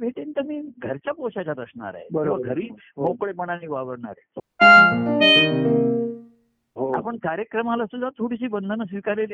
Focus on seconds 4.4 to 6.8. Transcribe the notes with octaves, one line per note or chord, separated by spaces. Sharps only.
G#3 F5
F3
A#2
D4
G3 D#5
D#3
C3
A#3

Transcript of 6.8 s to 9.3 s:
हो. आपण कार्यक्रमाला सुद्धा थोडीशी बंधनं स्वीकारलेली